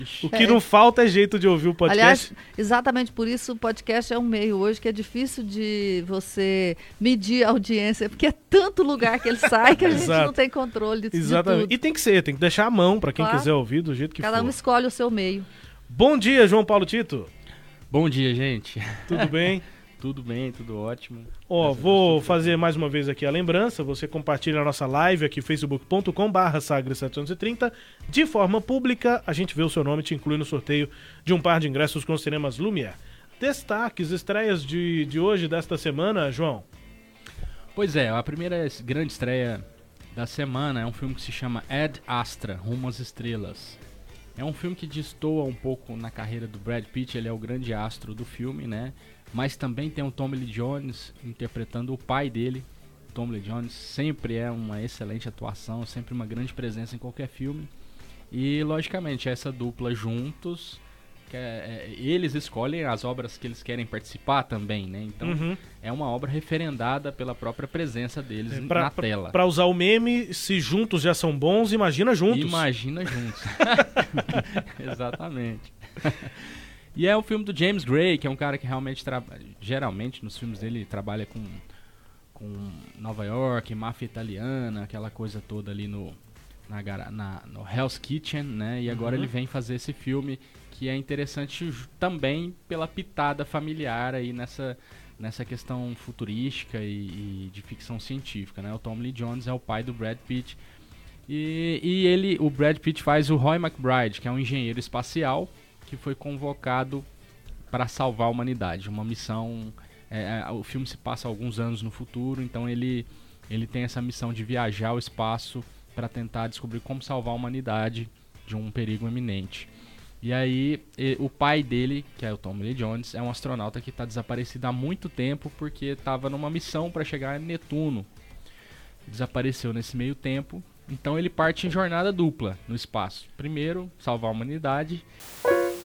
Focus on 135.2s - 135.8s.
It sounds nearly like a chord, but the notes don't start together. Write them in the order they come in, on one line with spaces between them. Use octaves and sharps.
B4 C#5 F4